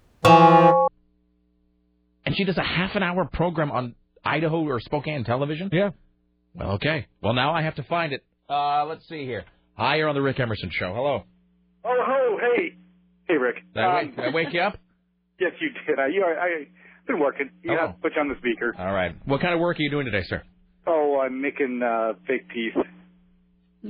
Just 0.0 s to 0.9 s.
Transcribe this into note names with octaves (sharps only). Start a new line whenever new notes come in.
E3 F3 G#5 C#6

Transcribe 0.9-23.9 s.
And she does a half an hour program on Idaho or Spokane television? Yeah. Well, okay. Well, now I have to find it. Uh, let's see here. Hi, you're on the Rick Emerson Show. Hello. Oh, ho, hey. Hey, Rick. Did I, Um, wake, did I wake you up? Yes, you did. I, you I, been working. You Oh. have to put you on the speaker. All right. What kind of work are you doing today, sir? Oh, I'm making uh, fake teeth.